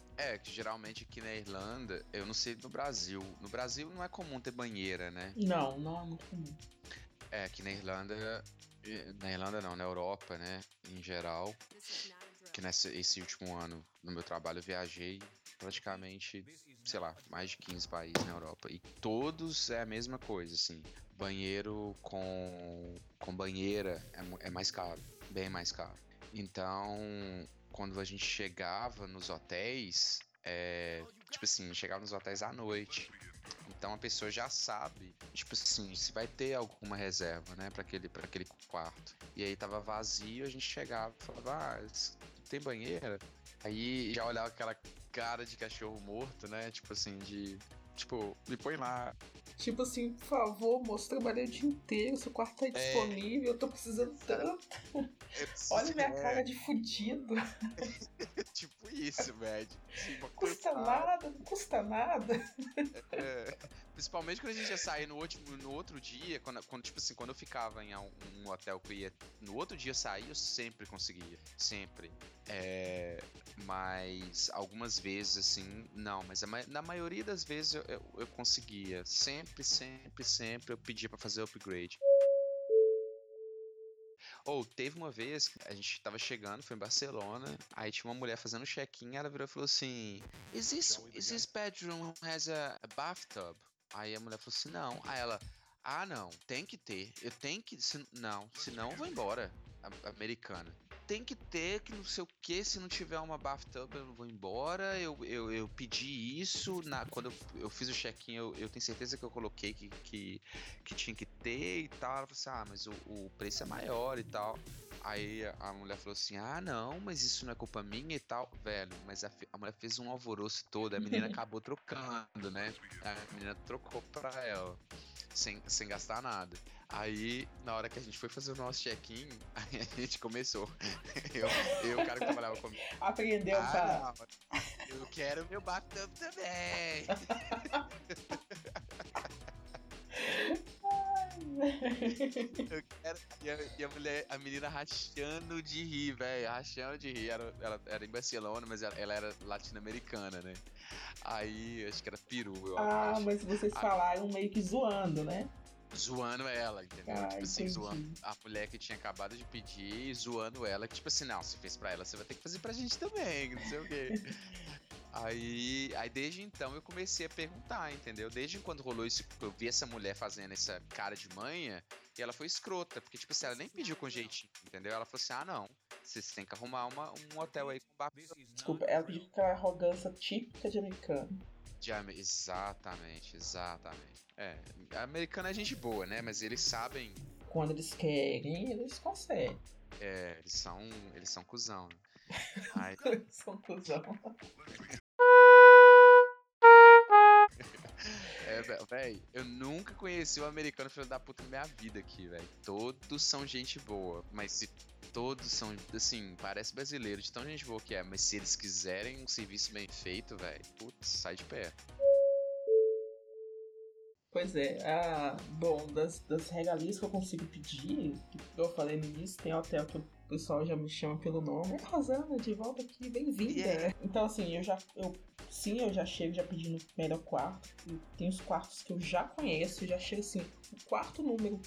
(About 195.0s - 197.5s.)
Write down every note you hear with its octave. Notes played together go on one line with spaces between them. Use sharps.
B4
A#4
G#4